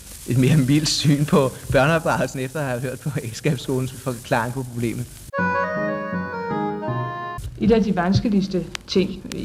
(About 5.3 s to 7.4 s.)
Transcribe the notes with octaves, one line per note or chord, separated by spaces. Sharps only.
C#5
F#2 B4
C#5
D#5
D#3 G#3
C#5
F#2 B4
A#4
D#3 G#3 G#4
D#4
B2 F4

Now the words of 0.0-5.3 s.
et mere mildt syn på børneopdragelsen, efter at have hørt på ægteskabsskolens forklaring på problemet.